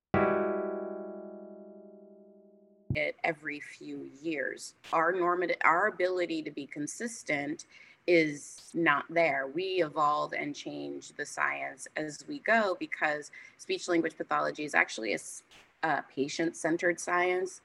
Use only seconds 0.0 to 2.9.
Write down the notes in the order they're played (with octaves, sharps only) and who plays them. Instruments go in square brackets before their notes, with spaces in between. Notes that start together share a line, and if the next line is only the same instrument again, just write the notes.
[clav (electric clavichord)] G3 G#3 E4 F#4 G4 B4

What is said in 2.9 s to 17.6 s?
it every few years. Our normative our ability to be consistent is not there. We evolve and change the science as we go because speech language pathology is actually a a patient-centered science.